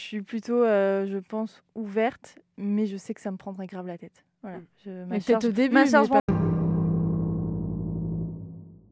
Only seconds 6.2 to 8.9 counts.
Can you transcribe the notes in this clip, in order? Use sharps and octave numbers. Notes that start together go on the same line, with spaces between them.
A1 G2 E3 G3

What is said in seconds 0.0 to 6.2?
suis plutôt, euh, je pense, ouverte, mais je sais que ça me prendrait grave la tête. Voilà. Mm. Je, ma Mais charge, peut-être au début, ma charge mais pas-